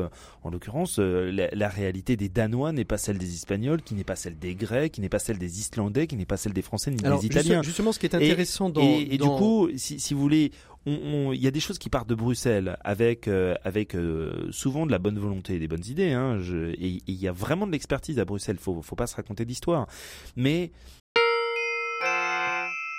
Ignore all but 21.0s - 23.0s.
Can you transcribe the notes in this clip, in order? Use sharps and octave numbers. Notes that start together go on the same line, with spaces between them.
A#4 E6 C7
D#7
F3 C5 F#5 D7 E7